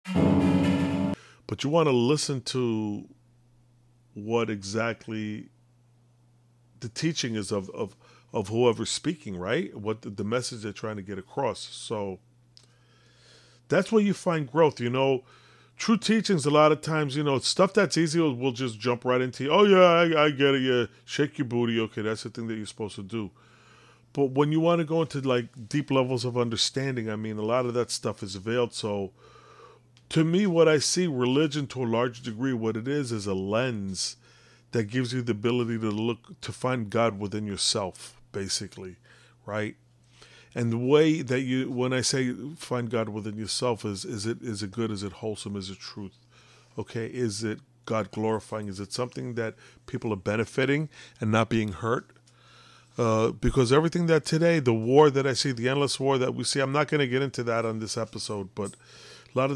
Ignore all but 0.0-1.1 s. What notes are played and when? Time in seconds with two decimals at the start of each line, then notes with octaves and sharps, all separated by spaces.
0.06 F#3
0.15 G1 F2 C#3 E3 G3
0.39 F#3
0.63 G3
0.70 F#3
0.78 G3
0.84 F#3
0.88 G3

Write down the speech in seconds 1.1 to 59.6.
But you want to listen to what exactly the teaching is of of of whoever's speaking, right? What the, the message they're trying to get across. So that's where you find growth. You know, true teachings a lot of times, you know, stuff that's easy will just jump right into. Oh yeah, I, I get it. Yeah, shake your booty. Okay, that's the thing that you're supposed to do. But when you want to go into like deep levels of understanding, I mean, a lot of that stuff is veiled. So, to me, what I see religion to a large degree, what it is, is a lens that gives you the ability to look to find God within yourself, basically, right? And the way that you, when I say find God within yourself, is is it is it good? Is it wholesome? Is it truth? Okay, is it God glorifying? Is it something that people are benefiting and not being hurt? Uh, because everything that today, the war that I see, the endless war that we see, I'm not going to get into that on this episode, but a lot of